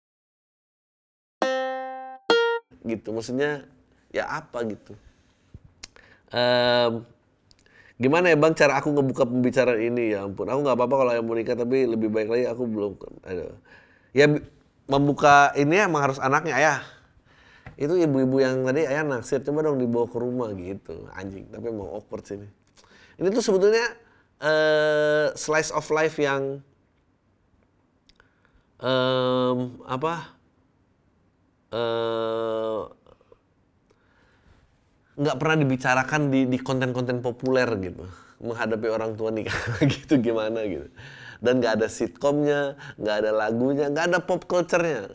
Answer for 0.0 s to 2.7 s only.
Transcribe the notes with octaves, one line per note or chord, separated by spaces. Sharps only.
C4
A#4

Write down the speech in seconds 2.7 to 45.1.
gitu. Maksudnya ya apa gitu. Um, gimana ya bang cara aku ngebuka pembicaraan ini? Ya ampun aku nggak apa-apa kalau yang mau nikah tapi lebih baik lagi aku belum. Aduh. Ya membuka ini emang harus anaknya ayah. Itu ibu-ibu yang tadi ayah naksir coba dong dibawa ke rumah gitu. Anjing tapi mau awkward sini ini. Tuh sebetulnya uh, slice of life yang um, apa nggak uh, pernah dibicarakan di di konten-konten populer gitu menghadapi orang tua nikah gitu gimana gitu dan nggak ada sitkomnya, nggak ada lagunya, nggak ada pop culture-nya.